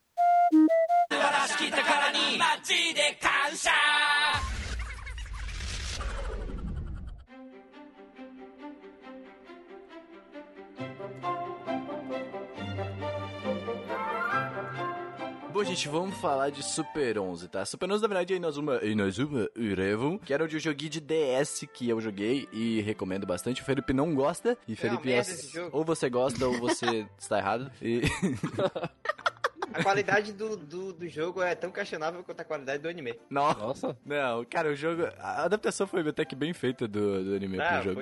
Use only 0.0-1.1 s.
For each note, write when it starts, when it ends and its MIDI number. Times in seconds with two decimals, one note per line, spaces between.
0.18 0.47 77
0.52 0.66 63
0.69 0.84 76
0.88 1.02 77